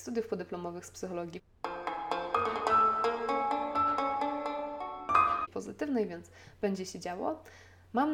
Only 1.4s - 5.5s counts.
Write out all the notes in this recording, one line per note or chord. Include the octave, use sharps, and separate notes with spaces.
F3
E3
F3
A#3 D#6
A3
G#3
A3 E6
A#3
C#4
D4
D4 E6
C#4
D4
D4
F#4
D6
F4 D#6